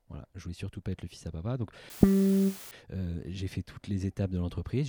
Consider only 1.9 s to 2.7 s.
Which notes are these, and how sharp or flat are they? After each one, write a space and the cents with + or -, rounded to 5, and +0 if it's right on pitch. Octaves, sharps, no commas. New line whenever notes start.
G3 -15